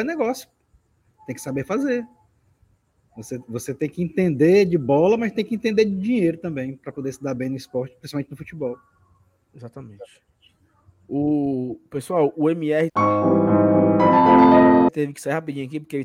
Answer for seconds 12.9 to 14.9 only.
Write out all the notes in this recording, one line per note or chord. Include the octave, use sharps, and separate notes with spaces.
G#2 C#6
E3 G3
G#2
E3 G3
F2 B5
A5
C3 F3 A3 B5
A5
F2 D#5